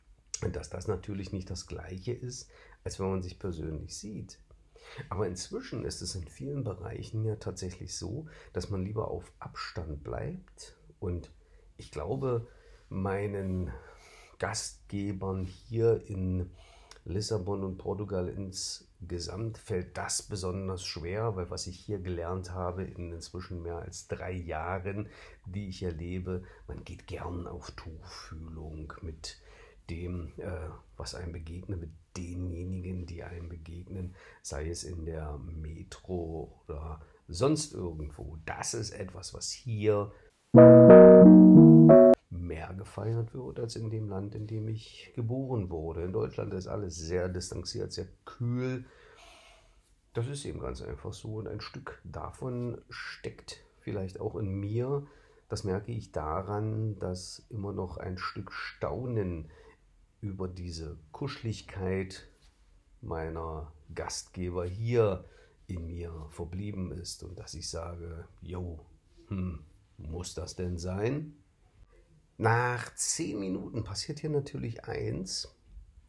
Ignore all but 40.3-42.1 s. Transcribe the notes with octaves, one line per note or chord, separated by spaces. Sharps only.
B2 A#3 E4 B4 D#5
F#3 B3 F#4 A#4 D#5
F#3 A#3 D#4
D#3 A#3 E4
B3 F#4 C#5 E5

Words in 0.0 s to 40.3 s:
dass das natürlich nicht das gleiche ist, als wenn man sich persönlich sieht. Aber inzwischen ist es in vielen Bereichen ja tatsächlich so, dass man lieber auf Abstand bleibt. Und ich glaube, meinen Gastgebern hier in Lissabon und Portugal insgesamt fällt das besonders schwer, weil was ich hier gelernt habe in inzwischen mehr als drei Jahren, die ich erlebe, man geht gern auf Tuchfühlung mit dem, äh, was einem begegnet, mit denjenigen, die einem begegnen, sei es in der Metro oder sonst irgendwo. Das ist etwas, was hier